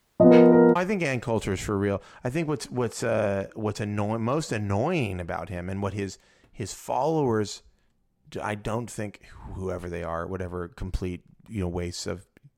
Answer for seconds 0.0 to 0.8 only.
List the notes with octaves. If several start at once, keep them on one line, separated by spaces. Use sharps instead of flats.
F3 B3 D#5
A#4
A#4